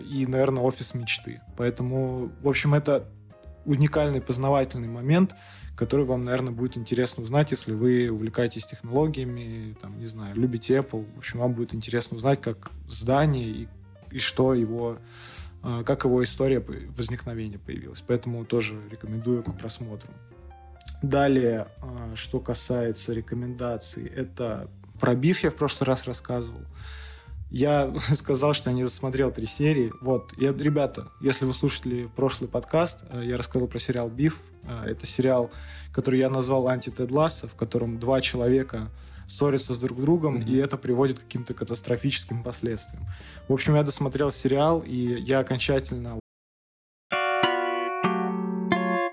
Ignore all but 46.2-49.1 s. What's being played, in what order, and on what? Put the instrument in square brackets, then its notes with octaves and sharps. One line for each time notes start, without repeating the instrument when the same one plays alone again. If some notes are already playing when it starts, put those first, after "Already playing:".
[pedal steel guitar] F#4 D5 F5
[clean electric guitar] B3 F4 B5
F#3 A3 G4
[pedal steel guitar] F4 C#5